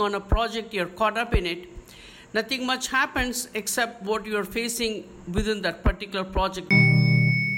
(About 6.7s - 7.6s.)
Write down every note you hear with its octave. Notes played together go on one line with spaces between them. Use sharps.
B2 D#3 G3 C#7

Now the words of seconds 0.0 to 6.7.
on a project you're caught up in it nothing much happens except what you're facing within that particular project